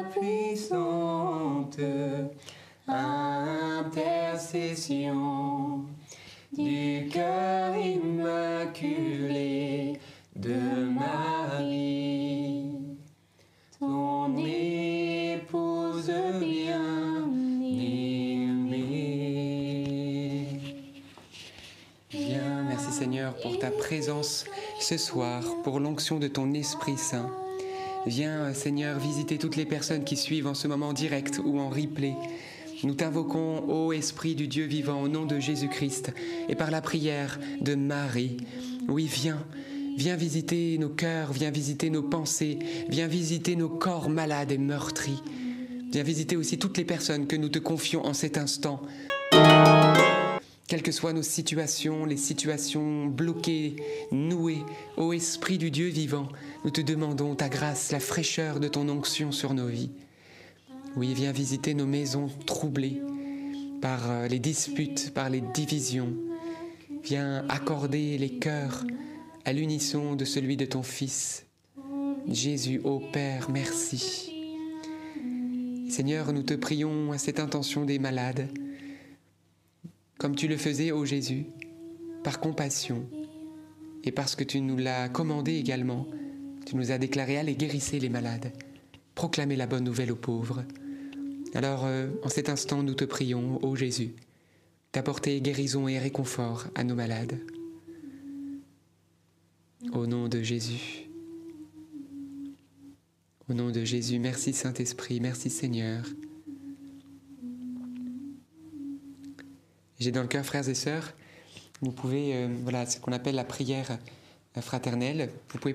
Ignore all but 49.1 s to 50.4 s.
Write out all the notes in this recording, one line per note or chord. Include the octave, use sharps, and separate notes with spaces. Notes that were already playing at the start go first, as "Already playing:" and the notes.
Already playing: C#5
D#3 F#3 A3 D#5
G#5
F#5
G#5
E5
C5 C#5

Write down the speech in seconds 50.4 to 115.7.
quelles que soient nos situations, les situations bloquées, nouées, ô Esprit du Dieu vivant, nous te demandons ta grâce, la fraîcheur de ton onction sur nos vies. Oui, viens visiter nos maisons troublées par euh, les disputes, par les divisions. Viens accorder les cœurs à l'unisson de celui de ton Fils. Jésus, ô Père, merci. Seigneur, nous te prions à cette intention des malades, comme tu le faisais, ô Jésus, par compassion, et parce que tu nous l'as commandé également, tu nous as déclaré allez guérissez les malades, proclamez la bonne nouvelle aux pauvres. Alors, euh, en cet instant, nous te prions, ô Jésus, d'apporter guérison et réconfort à nos malades. Au nom de Jésus. Au nom de Jésus, merci Saint-Esprit, merci Seigneur. J'ai dans le cœur, frères et sœurs, vous pouvez, euh, voilà, ce qu'on appelle la prière fraternelle. Vous pouvez